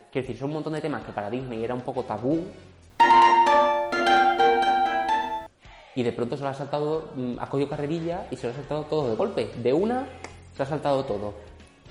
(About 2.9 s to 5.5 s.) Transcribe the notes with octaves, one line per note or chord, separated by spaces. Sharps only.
F4 A#5
C6
A#5
D5 A5
F4 F5
G5
F5
A#4 G5
G5
E4 G5
A5